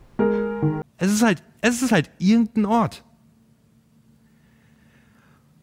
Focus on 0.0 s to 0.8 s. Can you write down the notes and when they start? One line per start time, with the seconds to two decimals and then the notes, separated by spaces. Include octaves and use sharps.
0.19 G#3 A#4
0.62 D#3